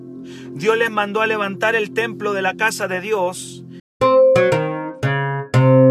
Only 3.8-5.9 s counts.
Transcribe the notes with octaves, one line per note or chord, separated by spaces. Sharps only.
C4
F#3
D#3
C#3
C3